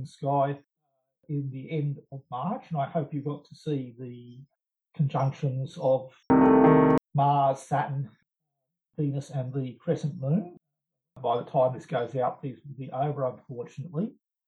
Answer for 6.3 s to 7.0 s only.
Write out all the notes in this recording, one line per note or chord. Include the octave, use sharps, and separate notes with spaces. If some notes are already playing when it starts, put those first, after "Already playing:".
Already playing: C2 C3 D#3 A3
A3
D#3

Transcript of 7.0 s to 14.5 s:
Mars, Saturn, Venus, and the crescent moon. By the time this goes out, these will be over, unfortunately.